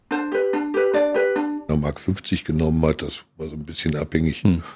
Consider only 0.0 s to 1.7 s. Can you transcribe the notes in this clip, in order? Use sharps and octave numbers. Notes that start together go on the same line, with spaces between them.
D4 C5
G4 B4
D4
G4 B4
D4 D5
G4 B4
D4